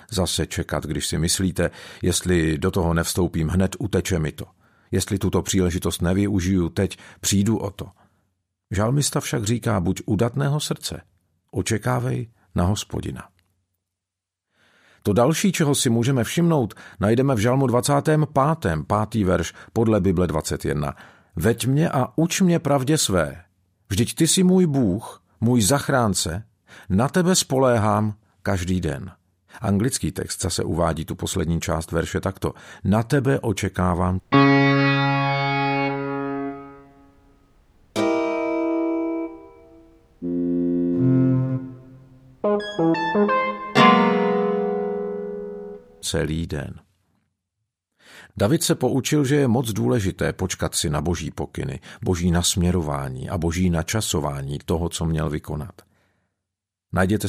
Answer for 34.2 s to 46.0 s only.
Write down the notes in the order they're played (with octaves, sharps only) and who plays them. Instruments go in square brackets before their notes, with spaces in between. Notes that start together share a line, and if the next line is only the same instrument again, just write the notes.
[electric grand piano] C#3 C#6 [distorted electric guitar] C#4
[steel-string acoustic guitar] E4 G4 A#4 B4 D#5
[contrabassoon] F2
[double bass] C3
[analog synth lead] G#3
G#6
E3
A5
G#3
C5
[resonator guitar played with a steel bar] F#3 G#3 A#3 B3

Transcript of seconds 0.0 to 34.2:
zase čekat, když si myslíte, jestli do toho nevstoupím hned, uteče mi to. Jestli tuto příležitost nevyužiju teď, přijdu o to. Žalmista však říká buď udatného srdce, očekávej na hospodina. To další, čeho si můžeme všimnout, najdeme v žalmu 25. pátý verš podle Bible 21. Veď mě a uč mě pravdě své. Vždyť ty jsi můj Bůh, můj zachránce, na tebe spoléhám každý den. Anglický text zase uvádí tu poslední část verše takto. Na tebe očekávám